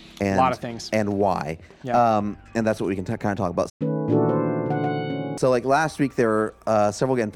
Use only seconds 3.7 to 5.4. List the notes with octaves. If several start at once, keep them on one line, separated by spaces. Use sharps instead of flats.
D#3 A3 C#4 B4
A#2 E3 D4 E4 F#4 A4
C5
D3 F#5
F#5
C#4